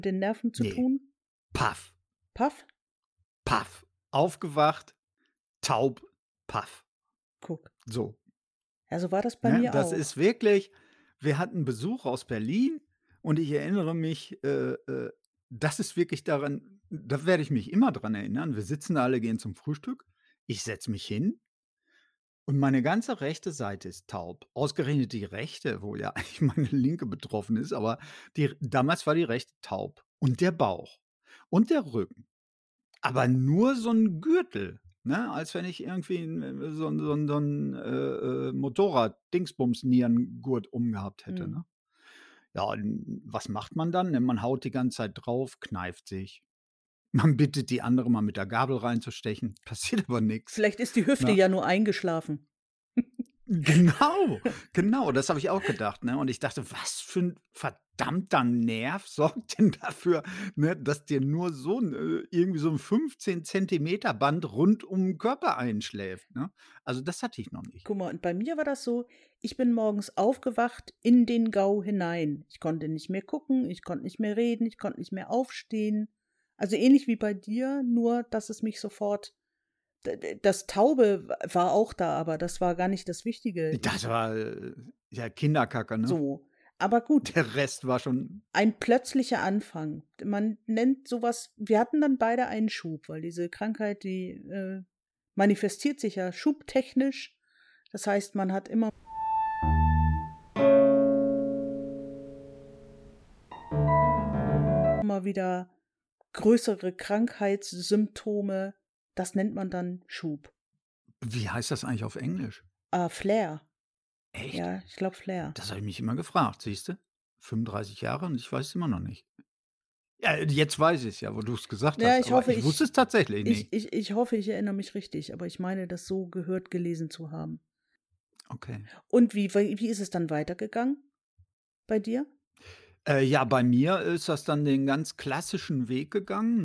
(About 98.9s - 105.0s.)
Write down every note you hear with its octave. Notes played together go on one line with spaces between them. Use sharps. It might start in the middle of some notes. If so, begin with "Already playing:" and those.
A5
D#2
C#3 A3
A#5
D2
B5
A#3
G#3
C2
D2
F#3
E5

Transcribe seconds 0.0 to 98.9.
den Nerven zu Nee. tun? Paff, Paff? paff. Aufgewacht, taub, paff. Guck. So. Ja, so war das bei ne? mir das auch. ist wirklich, wir hatten Besuch aus Berlin und ich erinnere mich, äh, äh, das ist wirklich daran, da werde ich mich immer dran erinnern. Wir sitzen da alle, gehen zum Frühstück. Ich setze mich hin und meine ganze rechte Seite ist taub. Ausgerechnet die rechte, wo ja eigentlich meine linke betroffen ist, aber die, damals war die rechte taub. Und der Bauch und der Rücken. Aber nur so ein Gürtel, ne? als wenn ich irgendwie n- so, ein- so, ein- so ein äh, äh, Motorrad-Dingsbums-Nierengurt umgehabt hätte. Mhm. Ne? Ja, was macht man dann? Ne, Man haut die ganze Zeit drauf, kneift sich. Man bittet die andere mal mit der Gabel reinzustechen. Passiert aber nichts. Vielleicht ist die Hüfte Ja. ja nur eingeschlafen. Genau, genau, das habe ich auch gedacht, ne? Und ich dachte, was für ein verdammter Nerv sorgt denn dafür, ne, dass dir nur so ein, äh, irgendwie so ein 15 Zentimeter Band rund um den Körper einschläft, ne? Also das hatte ich noch nicht. Guck mal, und bei mir war das so, ich bin morgens aufgewacht in den Gau hinein. Ich konnte nicht mehr gucken, ich konnte nicht mehr reden, ich konnte nicht mehr aufstehen. Also ähnlich wie bei dir, nur dass es mich sofort das Taube war auch da, aber das war gar nicht das Wichtige. Das war äh, ja Kinderkacke, ne? So. Aber gut. Der Rest war schon. Ein plötzlicher Anfang. Man nennt sowas, wir hatten dann beide einen Schub, weil diese Krankheit, die äh, manifestiert sich ja schubtechnisch. Das heißt, man hat immer